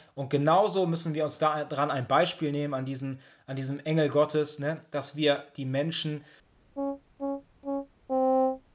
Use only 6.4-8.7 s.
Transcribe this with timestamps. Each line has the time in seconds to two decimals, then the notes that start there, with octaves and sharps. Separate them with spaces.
6.77 C#4
7.21 C#4
7.66 C#4
8.11 C4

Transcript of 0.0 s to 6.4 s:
Und genauso müssen wir uns daran ein Beispiel nehmen, an, diesen, an diesem Engel Gottes, ne? dass wir die Menschen